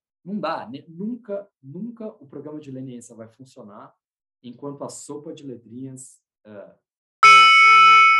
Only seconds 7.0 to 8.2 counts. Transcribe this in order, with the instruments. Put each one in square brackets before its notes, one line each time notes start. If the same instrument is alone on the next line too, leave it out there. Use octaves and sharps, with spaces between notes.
[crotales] E6 C#7 D#7